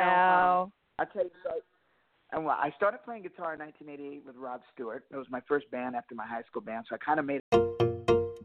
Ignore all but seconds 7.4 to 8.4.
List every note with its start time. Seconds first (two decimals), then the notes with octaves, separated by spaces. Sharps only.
7.52 A#3 F4
7.80 A#2
8.08 A#3 F4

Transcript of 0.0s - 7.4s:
know, um, I'll tell you so. And well, I started playing guitar in 1988 with Rod Stewart. It was my first band after my high school band, so I kind of made